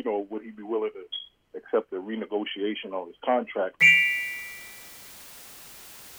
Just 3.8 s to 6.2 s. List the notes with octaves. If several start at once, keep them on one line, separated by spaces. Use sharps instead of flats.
B6 C#7 D7 F7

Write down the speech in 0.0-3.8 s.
know, would he be willing to accept a renegotiation on his contract.